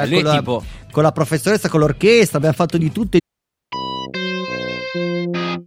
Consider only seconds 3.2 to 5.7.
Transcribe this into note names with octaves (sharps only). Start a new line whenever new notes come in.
C2 B5
F#3 C5
B1
F3
F2 G#4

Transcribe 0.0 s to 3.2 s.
Lui con, è la, tipo- con la professoressa, con l'orchestra, abbiamo fatto di tutto e